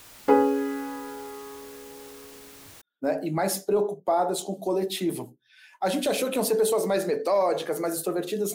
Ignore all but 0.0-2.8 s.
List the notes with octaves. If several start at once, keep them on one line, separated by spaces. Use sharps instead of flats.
C#4 G#4 B4